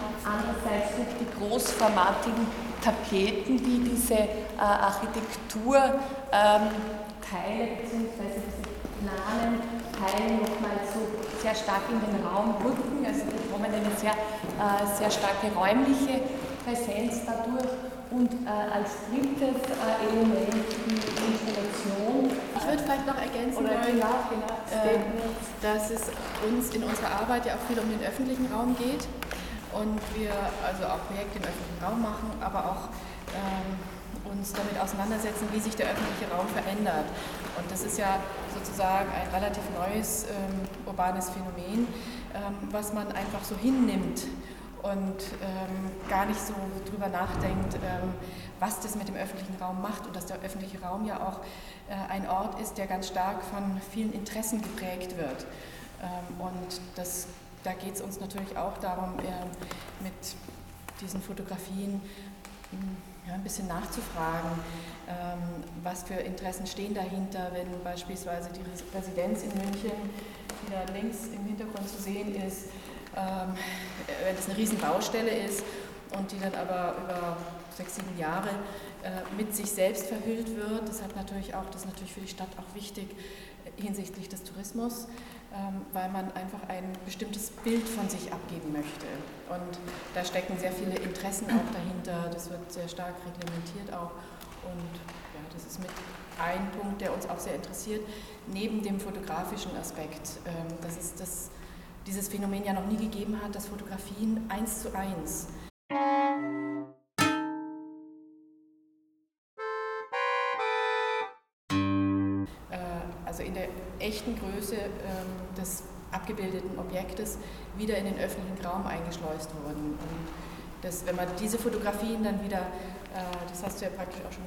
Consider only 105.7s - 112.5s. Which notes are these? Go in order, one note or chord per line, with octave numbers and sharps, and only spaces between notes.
C#4 D4 E5 A#5 C6
C3
D#4 A4
A4 C5
B4 C#5 G5 A#5 C6
A4 B4 G5 A5 D6 D#6
G2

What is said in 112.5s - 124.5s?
äh, also in der echten Größe ähm, des abgebildeten Objektes wieder in den öffentlichen Raum eingeschleust wurden. Und das, wenn man diese Fotografien dann wieder, äh, das hast du ja praktisch auch schon